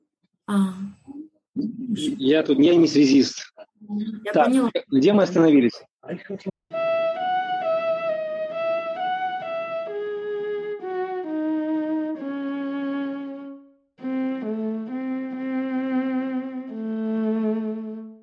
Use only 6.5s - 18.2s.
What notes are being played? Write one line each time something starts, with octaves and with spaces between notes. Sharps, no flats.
E5
F#5
E5
D#5
E5
F#5
E5
G#4
F#4
D#4
C#4
C4
A3
C4
C4
A3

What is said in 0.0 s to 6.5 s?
А, Я тут, я не связист. я Так, поняла. где мы остановились?